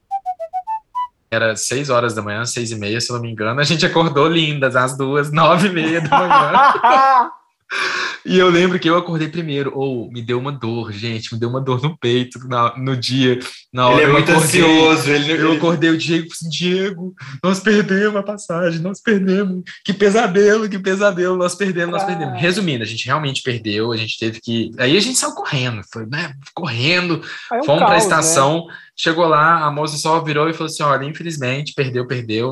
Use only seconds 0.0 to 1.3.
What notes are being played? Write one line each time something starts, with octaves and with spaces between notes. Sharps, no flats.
G5
F#5
E5
F#5
A5
B5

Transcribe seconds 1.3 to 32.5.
era seis horas da manhã, seis e meia, se não me engano. A gente acordou lindas às duas, nove e meia da manhã. E eu lembro que eu acordei primeiro, ou oh, me deu uma dor, gente, me deu uma dor no peito na, no dia. Na hora ele é muito acordei, ansioso. Ele, eu acordei o Diego e assim, Diego, nós perdemos a passagem, nós perdemos. Que pesadelo, que pesadelo, nós perdemos, nós perdemos. Ah. Resumindo, a gente realmente perdeu, a gente teve que. Aí a gente saiu correndo, foi, né? Correndo, é um fomos para a estação. Né? Chegou lá, a moça só virou e falou assim: olha, infelizmente, perdeu, perdeu,